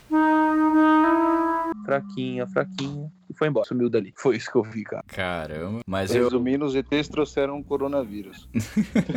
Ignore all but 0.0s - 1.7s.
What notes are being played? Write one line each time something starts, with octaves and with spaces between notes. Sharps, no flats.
D#4
D#4
E4